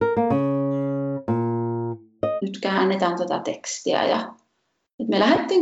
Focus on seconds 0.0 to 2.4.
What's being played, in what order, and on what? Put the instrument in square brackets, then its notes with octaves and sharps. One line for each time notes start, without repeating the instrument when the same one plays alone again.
[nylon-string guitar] A#4
A#3
C#3
A#2
D#5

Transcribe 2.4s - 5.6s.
nyt käännetään tätä tekstiä. Ja, et me lähdettiin